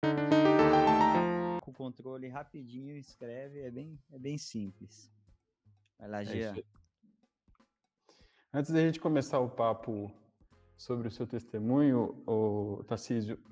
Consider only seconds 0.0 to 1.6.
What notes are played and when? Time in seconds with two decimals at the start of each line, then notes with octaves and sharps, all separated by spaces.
0.03 D3 D#4
0.18 D4
0.31 D3 D#4
0.45 G4
0.59 D#2 A4
0.73 G5
0.87 A3 A5
1.01 A#5
1.15 F3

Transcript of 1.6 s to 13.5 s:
com o controle rapidinho, inscreve, é bem, é bem simples. Vai lá, é Gia. Antes da gente começar o papo sobre o seu testemunho, o Tarcísio,